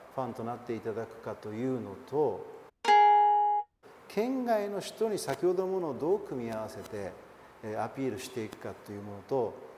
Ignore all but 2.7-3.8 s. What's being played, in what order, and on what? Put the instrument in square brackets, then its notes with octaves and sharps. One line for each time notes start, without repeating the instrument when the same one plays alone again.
[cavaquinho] G#4 A#4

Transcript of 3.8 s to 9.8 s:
県外の人に先ほどものをどう組み合わせてアピールしていくかというものと